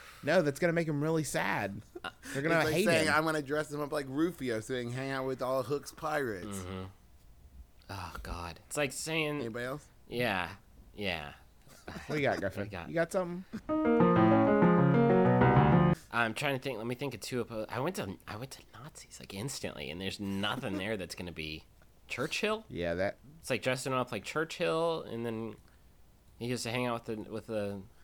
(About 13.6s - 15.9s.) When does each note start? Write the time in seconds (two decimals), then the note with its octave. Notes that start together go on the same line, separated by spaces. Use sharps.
13.69 D#4
13.85 A#3
14.00 F3
14.16 A2
14.31 C#4
14.47 G#3
14.62 F3
14.78 C#3
14.94 A#3
15.09 F#3
15.25 B2
15.41 C2
15.56 D2
15.72 F3